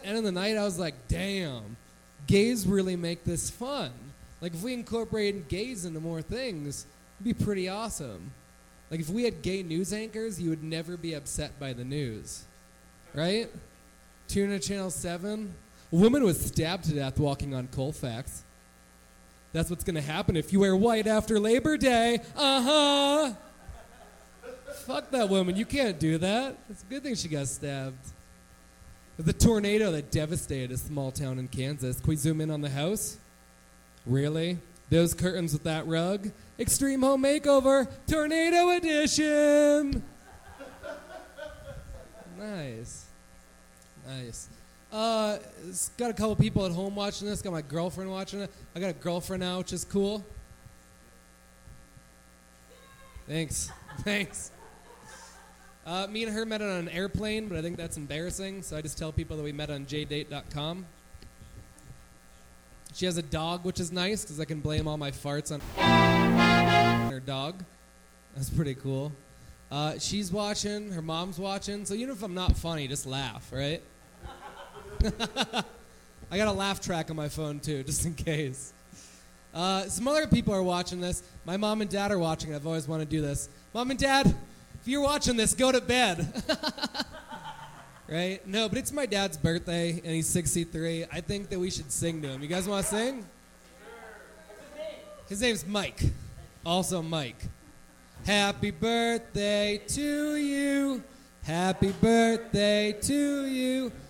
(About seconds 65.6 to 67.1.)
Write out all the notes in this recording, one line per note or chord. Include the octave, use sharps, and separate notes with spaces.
A#2 F3 E4 G4
F4 G#4
F4 G#4